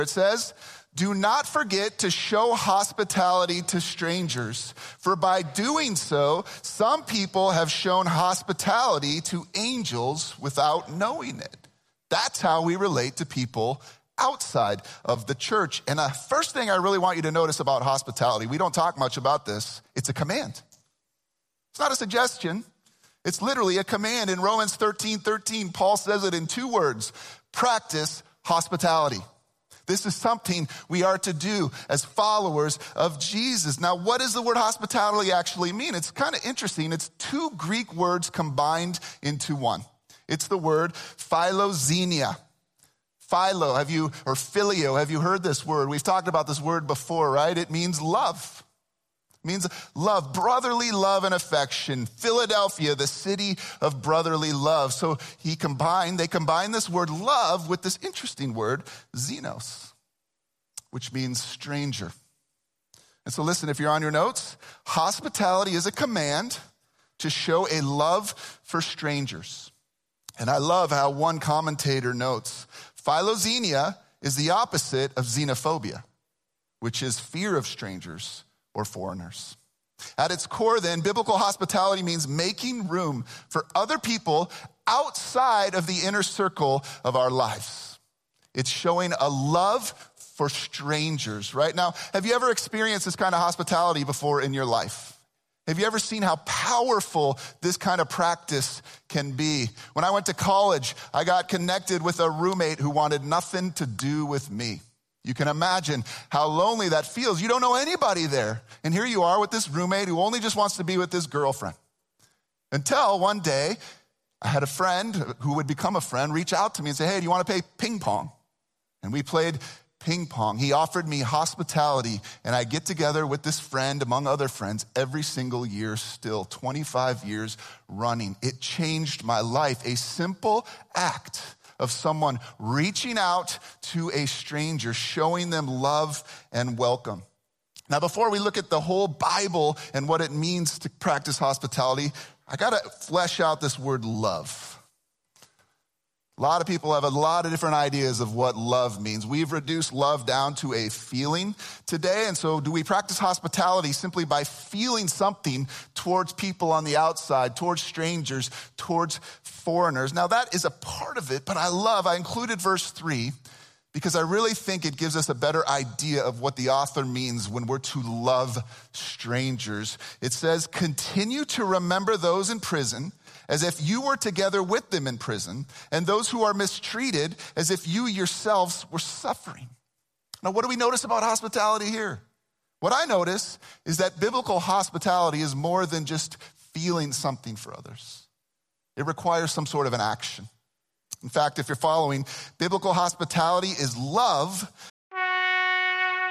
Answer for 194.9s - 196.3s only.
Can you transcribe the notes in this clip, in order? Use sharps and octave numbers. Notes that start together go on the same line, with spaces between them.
F#4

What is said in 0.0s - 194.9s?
It says, do not forget to show hospitality to strangers, for by doing so, some people have shown hospitality to angels without knowing it. That's how we relate to people outside of the church. And the first thing I really want you to notice about hospitality, we don't talk much about this, it's a command. It's not a suggestion. It's literally a command. In Romans 13, 13, Paul says it in two words, practice hospitality. This is something we are to do as followers of Jesus. Now, what does the word hospitality actually mean? It's kind of interesting. It's two Greek words combined into one. It's the word philoxenia. Philo, have you, or filio, have you heard this word? We've talked about this word before, right? It means love means love, brotherly love and affection. Philadelphia, the city of brotherly love. So he combined, they combined this word love with this interesting word, xenos, which means stranger. And so listen, if you're on your notes, hospitality is a command to show a love for strangers. And I love how one commentator notes, philoxenia is the opposite of xenophobia, which is fear of strangers or foreigners. At its core, then, biblical hospitality means making room for other people outside of the inner circle of our lives. It's showing a love for strangers, right? Now, have you ever experienced this kind of hospitality before in your life? Have you ever seen how powerful this kind of practice can be? When I went to college, I got connected with a roommate who wanted nothing to do with me. You can imagine how lonely that feels. You don't know anybody there. And here you are with this roommate who only just wants to be with his girlfriend. Until one day, I had a friend who would become a friend reach out to me and say, Hey, do you want to play ping pong? And we played ping pong. He offered me hospitality, and I get together with this friend, among other friends, every single year, still 25 years running. It changed my life. A simple act of someone reaching out to a stranger, showing them love and welcome. Now, before we look at the whole Bible and what it means to practice hospitality, I got to flesh out this word love. A lot of people have a lot of different ideas of what love means. We've reduced love down to a feeling today. And so do we practice hospitality simply by feeling something towards people on the outside, towards strangers, towards foreigners? Now that is a part of it, but I love, I included verse three because I really think it gives us a better idea of what the author means when we're to love strangers. It says, continue to remember those in prison as if you were together with them in prison, and those who are mistreated as if you yourselves were suffering. Now, what do we notice about hospitality here? What I notice is that biblical hospitality is more than just feeling something for others. It requires some sort of an action. In fact, if you're following, biblical hospitality is love